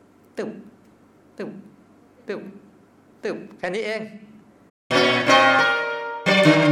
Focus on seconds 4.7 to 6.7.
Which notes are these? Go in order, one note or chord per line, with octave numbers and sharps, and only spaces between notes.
A#2 C#4
A#2 C4 D#5
A#4
F#3 B4 D5
D3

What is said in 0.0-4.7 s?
ตึบตึบตึบตึบแค่นี้เอง